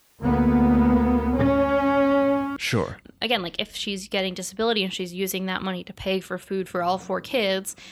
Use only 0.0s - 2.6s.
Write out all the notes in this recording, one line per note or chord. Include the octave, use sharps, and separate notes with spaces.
D2 A#3 B3
C#4